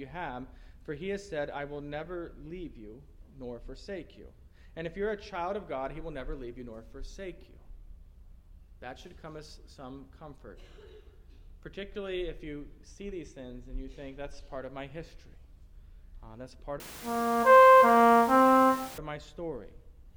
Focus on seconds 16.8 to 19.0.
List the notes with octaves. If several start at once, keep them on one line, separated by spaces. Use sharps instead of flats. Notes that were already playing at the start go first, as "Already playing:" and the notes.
A#3
C5
A#3
C4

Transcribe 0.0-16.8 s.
you have, for He has said, I will never leave you nor forsake you. And if you're a child of God, He will never leave you nor forsake you. That should come as some comfort. Particularly if you see these things and you think, that's part of my history, uh, that's part